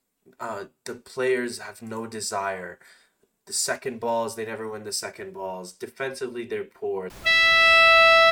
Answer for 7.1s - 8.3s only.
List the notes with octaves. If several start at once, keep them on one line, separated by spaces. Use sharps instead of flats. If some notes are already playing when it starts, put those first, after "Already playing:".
E5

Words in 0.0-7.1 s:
uh the players have no desire. The second balls they never win the second balls. Defensively they're poor.